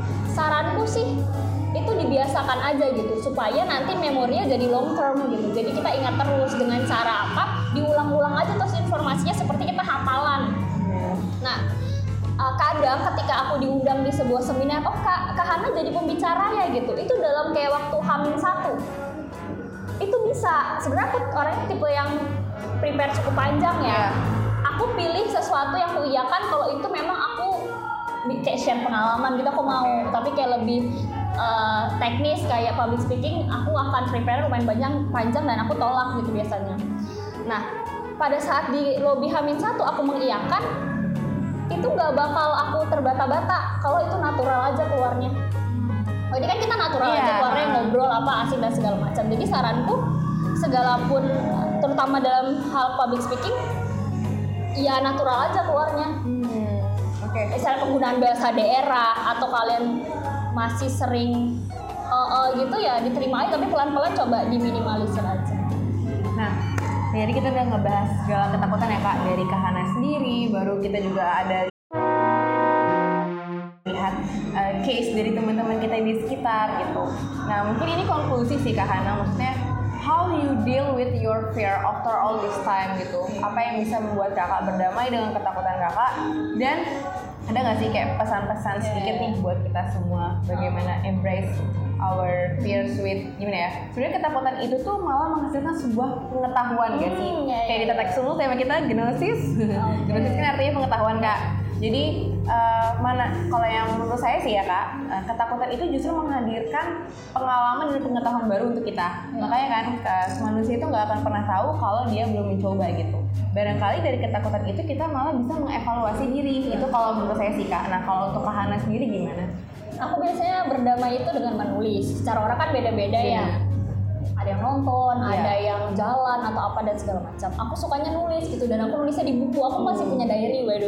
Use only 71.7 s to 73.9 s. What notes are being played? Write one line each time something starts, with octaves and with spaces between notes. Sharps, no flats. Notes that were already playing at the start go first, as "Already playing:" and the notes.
A#2 C4 D#4 F#4 B4
F3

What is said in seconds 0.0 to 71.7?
saranku sih itu dibiasakan aja gitu supaya nanti memorinya jadi long term gitu. Jadi kita ingat terus dengan cara apa? Diulang-ulang aja terus informasinya seperti kita hafalan. Nah, uh, kadang ketika aku diundang di sebuah seminar, oh Kak, Kak Hana jadi pembicara ya gitu. Itu dalam kayak waktu Hamin satu. Itu bisa. Sebenarnya aku orangnya tipe yang prepare cukup panjang ya. Iya. Aku pilih sesuatu yang aku iyakan kalau itu memang aku kayak share pengalaman gitu aku mau. Tapi kayak lebih uh, teknis kayak public speaking, aku akan prepare lumayan banyak panjang dan aku tolak gitu biasanya. Nah, pada saat di lobby Hamin satu aku mengiyakan itu nggak bakal aku terbata-bata kalau itu natural aja keluarnya. Oh ini kan kita natural Iya. aja keluarnya ngobrol apa asik dan segala macam. Jadi saranku segala pun terutama dalam hal public speaking ya natural aja keluarnya. Hmm, Oke. Misalnya penggunaan bahasa daerah atau kalian masih sering eh, eh, gitu ya diterima aja tapi pelan-pelan coba diminimalisir aja. Nah, jadi kita udah ngebahas segala ketakutan ya kak dari Kahana sendiri, baru kita juga ada